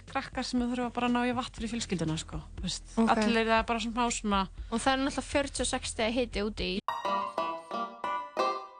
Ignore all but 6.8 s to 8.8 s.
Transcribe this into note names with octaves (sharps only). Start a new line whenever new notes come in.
A#5
G3 A#3 B5
C6
E3 B5
G3 A#3
D4 B5
G4 C5 D#5